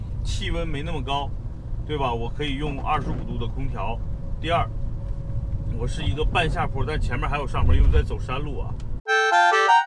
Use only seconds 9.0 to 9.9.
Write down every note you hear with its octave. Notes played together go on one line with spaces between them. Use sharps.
A4 G5
F4 G5 A5
G4 A4 D5
F#5 G5 A#5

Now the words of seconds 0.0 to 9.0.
气温没那么高，对吧？我可以用二十五度的空调。第二，我是一个半下坡，但前面还有上坡，因为在走山路啊，